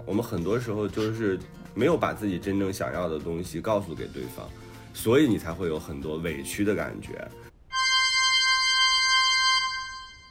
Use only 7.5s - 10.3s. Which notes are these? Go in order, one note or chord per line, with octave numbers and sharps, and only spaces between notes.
C6 G6